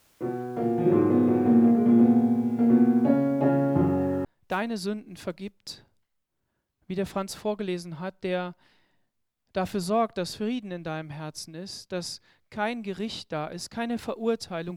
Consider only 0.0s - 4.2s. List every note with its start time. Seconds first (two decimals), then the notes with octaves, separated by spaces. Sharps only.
0.21 B2 B3
0.56 A#2 A#3
0.78 F3
0.85 F#3
0.92 G#2 G#3
1.10 B2 B3
1.27 B2 B3
1.46 A#2 A#3
1.64 A#3
1.75 G#3
1.86 A#2 A#3
1.98 B2 B3
2.59 A#3
2.69 B2 B3
3.05 C#3 C#4
3.40 C#3 C#4
3.75 F#2 F#3